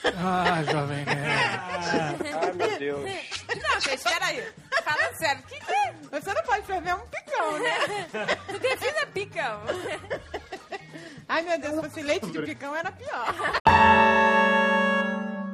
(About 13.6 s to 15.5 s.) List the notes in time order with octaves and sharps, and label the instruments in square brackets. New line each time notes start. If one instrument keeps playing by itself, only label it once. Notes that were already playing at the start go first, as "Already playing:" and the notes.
[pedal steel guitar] G3 A3 [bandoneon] C#5 [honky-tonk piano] A5 A#5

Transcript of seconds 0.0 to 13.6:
Ah, jovem. Ai, meu Deus. Não, gente, peraí. Falando sério, o que, que é? Você não pode ferver um picão, né? Tu define picão. Ai, meu Deus, se fosse leite de picão era pior.